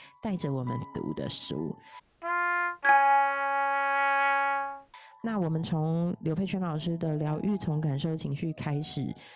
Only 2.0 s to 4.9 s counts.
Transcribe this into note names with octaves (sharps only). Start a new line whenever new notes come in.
F4
C#4 G#5 G#6